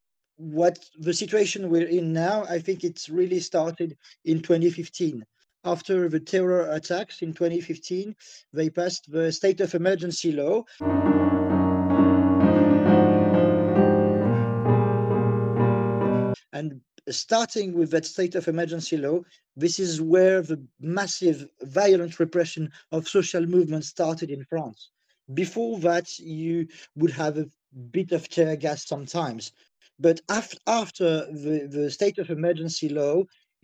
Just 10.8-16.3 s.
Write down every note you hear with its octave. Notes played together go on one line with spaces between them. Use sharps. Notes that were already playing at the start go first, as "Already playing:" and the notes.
Already playing: F#2 D#3 F#3 D4
D#4
D4
F#2 D#3 F#3 D4
C#4
D4
F#2 D#3 F#3 D#4
C#4
F#2 D#3 F#3 D4
G#2 F3 D#4
D4
D4
G#2 F3 F#4
G#2 F3
F#4
G#2 F3 G4
A#2 G3
A#2 G3 G#4
A#2 G3 G#4
A#2 G3
B2 G3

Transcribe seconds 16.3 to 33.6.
And starting with that state of emergency law, this is where the massive violent repression of social movements started in France. Before that, you would have a bit of tear gas sometimes. But after, after the, the state of emergency law,